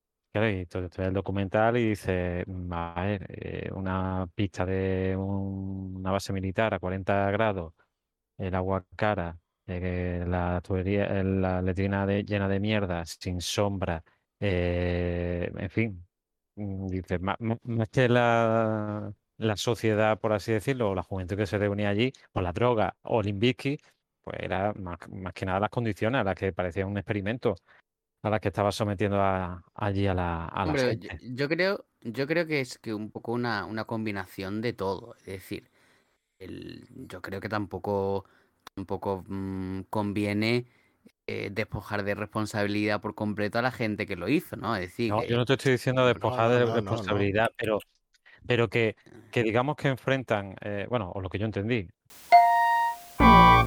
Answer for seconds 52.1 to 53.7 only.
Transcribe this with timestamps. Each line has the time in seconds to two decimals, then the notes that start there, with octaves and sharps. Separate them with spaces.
52.32 F5 A#5
53.20 A#1 G5 B5 C#6 D6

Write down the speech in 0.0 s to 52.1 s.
Claro, y tú tú ves el documental y dices, mm, a ver, eh, una pista de un- una base militar a 40 grados, el agua cara, eh, la tubería, eh, la letrina llena de mierda, sin sombra, en fin, mm, dices, má- má- más, que la, la sociedad, por así decirlo, o la juventud que se reunía allí, o la droga, o el Limbisky, pues era más, más que nada las condiciones a las que parecía un experimento a las que estaba sometiendo a- allí a la, a la Hombre, yo, gente. yo creo, yo creo que es que un poco una, una combinación de todo. Es decir, el, yo creo que tampoco, tampoco mm, conviene eh, despojar de responsabilidad por completo a la gente que lo hizo, ¿no? Es decir, No, que- yo no te estoy diciendo despojar no, de no, responsabilidad, pero, pero que, que digamos que enfrentan, eh, bueno, o lo que yo entendí,